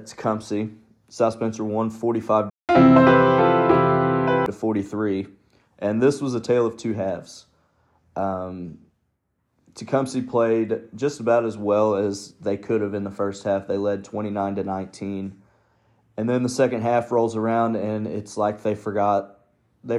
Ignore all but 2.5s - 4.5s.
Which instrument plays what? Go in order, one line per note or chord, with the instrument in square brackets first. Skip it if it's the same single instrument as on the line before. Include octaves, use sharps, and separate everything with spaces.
[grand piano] F4
[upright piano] F2 C3 E3 [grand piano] C4 E4
[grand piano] C5
G4 B4
F4 A4
[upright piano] F2 C3 E3 [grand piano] E4 G4
[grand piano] B4